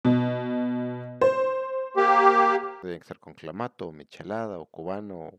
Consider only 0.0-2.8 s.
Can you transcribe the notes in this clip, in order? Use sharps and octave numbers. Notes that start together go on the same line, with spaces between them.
B2
C5
A#3 G4